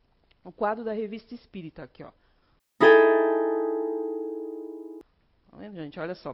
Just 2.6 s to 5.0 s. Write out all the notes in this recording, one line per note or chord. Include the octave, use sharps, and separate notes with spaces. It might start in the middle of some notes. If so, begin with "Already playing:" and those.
D#4 E4 G#4 A4 G5 G#5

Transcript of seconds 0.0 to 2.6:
o quadro da revista espírita aqui, ó.